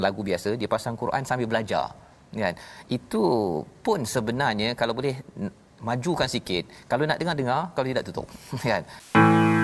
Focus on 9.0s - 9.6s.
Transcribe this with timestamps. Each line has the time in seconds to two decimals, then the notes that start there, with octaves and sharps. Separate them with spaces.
9.15 A2 E3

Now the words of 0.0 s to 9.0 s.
lagu biasa dia pasang Quran sambil belajar kan. Itu pun sebenarnya kalau boleh majukan sikit. Kalau nak dengar dengar. Kalau tidak tutup. Kan?